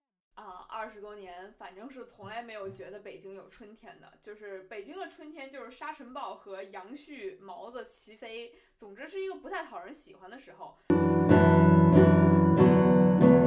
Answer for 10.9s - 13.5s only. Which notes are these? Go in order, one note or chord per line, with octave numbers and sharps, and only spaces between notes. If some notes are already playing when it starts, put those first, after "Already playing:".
Already playing: F#2 E3 D4 F#4
F#2 E3 D4 F#4
F#2 E3 D4 F#4
E2 D3 F#3 B3
E2 D3 F#3 B3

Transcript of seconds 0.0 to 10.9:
啊，二十多年，反正是从来没有觉得北京有春天的。就是北京的春天，就是沙尘暴和杨絮毛子齐飞，总之是一个不太讨人喜欢的时候。